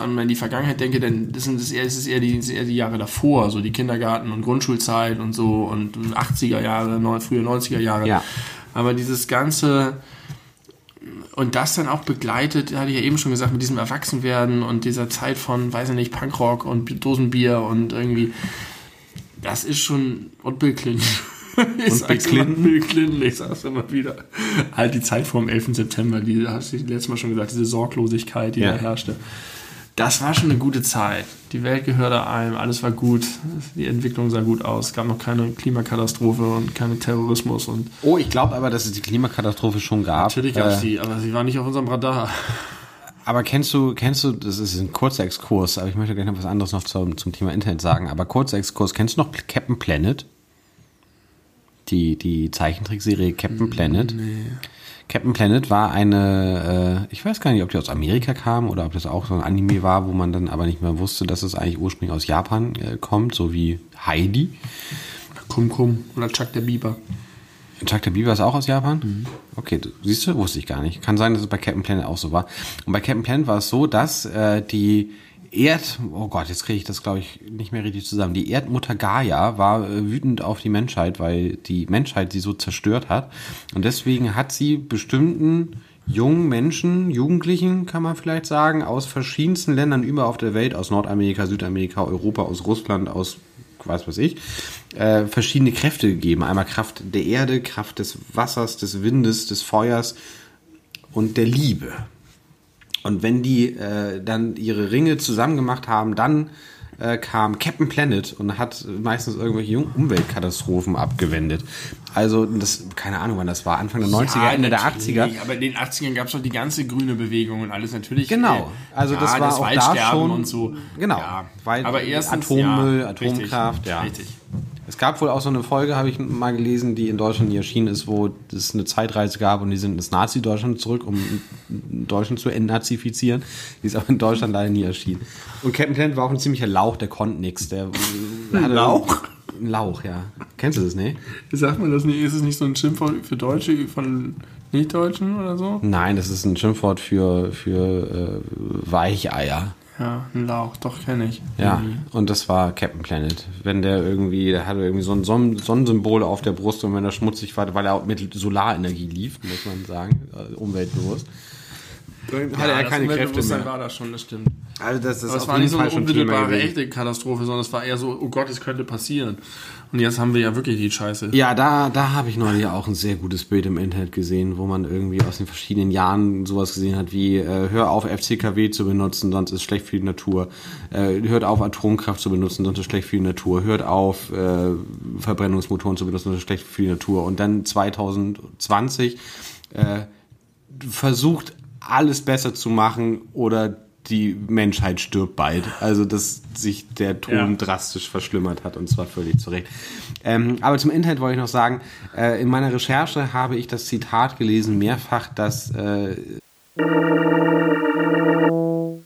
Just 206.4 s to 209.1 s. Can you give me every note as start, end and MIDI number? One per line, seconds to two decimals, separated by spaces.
206.79 207.81 52
206.79 208.49 62
206.79 208.49 63
206.79 208.49 70
207.97 208.98 52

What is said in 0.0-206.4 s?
an die Vergangenheit denke, dann das sind es eher, es ist eher, die, ist eher die Jahre davor, so die Kindergarten- und Grundschulzeit und so und 80er Jahre, frühe 90er Jahre. Ja. Aber dieses ganze und das dann auch begleitet, hatte ich ja eben schon gesagt, mit diesem Erwachsenwerden und dieser Zeit von, weiß ich nicht, Punkrock und Dosenbier und irgendwie, das ist schon, und Bill Clinton. Ich sag's Bill immer, Clinton? Bill Clinton, ich sag's immer wieder. Halt die Zeit vor dem 11. September, die hast du letztes Mal schon gesagt, diese Sorglosigkeit, die Ja. da herrschte. Das war schon eine gute Zeit. Die Welt gehörte einem, alles war gut, die Entwicklung sah gut aus, es gab noch keine Klimakatastrophe und keinen Terrorismus und oh, ich glaube aber, dass es die Klimakatastrophe schon gab. natürlich gab es Äh, die, aber sie war nicht auf unserem Radar. Aber kennst du, kennst du, das ist ein kurzer Exkurs, aber ich möchte gleich noch was anderes noch zum, zum Thema Internet sagen, aber kurzer Exkurs, kennst du noch Captain Planet? Die, die Zeichentrickserie Captain Planet? Captain Planet war eine, äh, ich weiß gar nicht, ob die aus Amerika kam oder ob das auch so ein Anime war, wo man dann aber nicht mehr wusste, dass es eigentlich ursprünglich aus Japan äh, kommt, so wie Heidi. Kum Kum oder Chuck der Biber. Chuck der Biber ist auch aus Japan? Okay, du- siehst du, wusste ich gar nicht. Kann sein, dass es bei Captain Planet auch so war. Und bei Captain Planet war es so, dass äh, die Erd, oh Gott, jetzt kriege ich das, glaube ich, nicht mehr richtig zusammen. Die Erdmutter Gaia war äh, wütend auf die Menschheit, weil die Menschheit sie so zerstört hat. Und deswegen hat sie bestimmten jungen Menschen, Jugendlichen, kann man vielleicht sagen, aus verschiedensten Ländern über auf der Welt, aus Nordamerika, Südamerika, Europa, aus Russland, aus was weiß ich, äh, verschiedene Kräfte gegeben. Einmal Kraft der Erde, Kraft des Wassers, des Windes, des Feuers und der Liebe. Und wenn die äh, dann ihre Ringe zusammen gemacht haben, dann äh, kam Captain Planet und hat meistens irgendwelche Umweltkatastrophen abgewendet. Also, das, keine Ahnung, wann das war, Anfang der 90er, ja, Ende der 80er. Aber in den 80ern gab es doch die ganze grüne Bewegung und alles natürlich. Genau, also ja, das war das auch da schon. Und so. Genau, ja, aber erstens, Atommüll, Atomkraft, richtig, ja. Richtig. Es gab wohl auch so eine Folge, habe ich mal gelesen, die in Deutschland nie erschienen ist, wo es eine Zeitreise gab und die sind ins Nazi-Deutschland zurück, um Deutschland zu entnazifizieren. Die ist aber in Deutschland leider nie erschienen. Und Captain Planet war auch ein ziemlicher Lauch, der konnte nichts. Der hatte Lauch? Ein Lauch, ja. Kennst du das, ne? Sagt man das nicht? Ist es nicht so ein Schimpfwort für Deutsche von Nicht-Deutschen oder so? Nein, das ist ein Schimpfwort für, für äh, Weicheier. Ja, ein Lauch, doch kenne ich. Ja, und das war Captain Planet. Wenn der irgendwie, der hatte irgendwie so ein Sonnen Sonnensymbol auf der Brust und wenn er schmutzig war, weil er auch mit Solarenergie lief, muss man sagen, äh, umweltbewusst. Dann hatte er keine Kräfte mehr. war das schon, das stimmt. Also das, das Aber es war nicht so eine unmittelbare, echte Katastrophe, sondern es war eher so, oh Gott, es könnte passieren. Und jetzt haben wir ja wirklich die Scheiße. Ja, da, da habe ich neulich auch ein sehr gutes Bild im Internet gesehen, wo man irgendwie aus den verschiedenen Jahren sowas gesehen hat wie, äh, hör auf FCKW zu benutzen, sonst ist schlecht für die Natur. Äh, hört auf Atomkraft zu benutzen, sonst ist schlecht für die Natur. Hört auf äh, Verbrennungsmotoren zu benutzen, sonst ist schlecht für die Natur. Und dann 2020 äh, versucht alles besser zu machen oder die Menschheit stirbt bald. Also, dass sich der Ton ja. drastisch verschlimmert hat und zwar völlig zurecht. Ähm, aber zum Internet wollte ich noch sagen, äh, in meiner Recherche habe ich das Zitat gelesen, mehrfach, dass, äh,